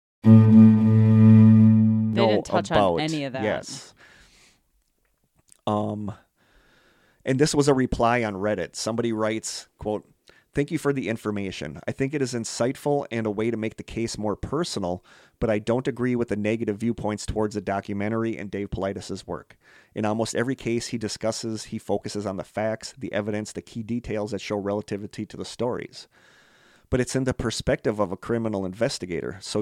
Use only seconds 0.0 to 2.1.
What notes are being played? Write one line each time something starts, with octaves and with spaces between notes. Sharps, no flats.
A2
A2
A2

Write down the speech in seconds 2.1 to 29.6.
know didn't touch on about. any of that. Yes. Um, and this was a reply on Reddit. Somebody writes, "quote Thank you for the information. I think it is insightful and a way to make the case more personal, but I don't agree with the negative viewpoints towards the documentary and Dave Paulides' work. In almost every case he discusses, he focuses on the facts, the evidence, the key details that show relativity to the stories. But it's in the perspective of a criminal investigator, so